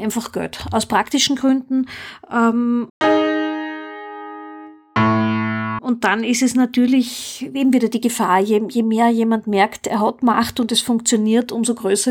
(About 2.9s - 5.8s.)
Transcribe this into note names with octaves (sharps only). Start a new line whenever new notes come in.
D#4 G#4
A2